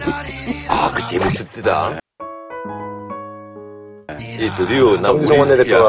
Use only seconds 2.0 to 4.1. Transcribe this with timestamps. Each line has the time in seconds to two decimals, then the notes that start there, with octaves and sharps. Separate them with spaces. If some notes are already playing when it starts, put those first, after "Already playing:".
2.20 E4 C#5 C#6
2.50 B4 B5
2.65 G#2 G#5
2.80 B4 B5
2.99 B5
3.10 G#2 C#5 C#6
3.56 G#3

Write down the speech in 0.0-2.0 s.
아, 그 재밌을 때다.